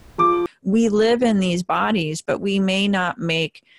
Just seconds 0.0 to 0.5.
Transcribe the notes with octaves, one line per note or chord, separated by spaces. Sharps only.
F3 D6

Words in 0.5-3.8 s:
we live in these bodies but we may not make